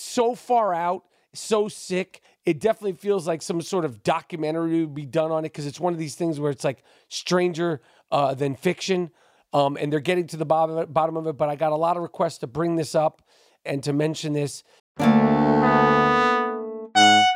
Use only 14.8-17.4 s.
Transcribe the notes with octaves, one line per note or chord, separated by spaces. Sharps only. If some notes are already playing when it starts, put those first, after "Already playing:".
D2 A3 A#3 D4
B3
G#2 F#5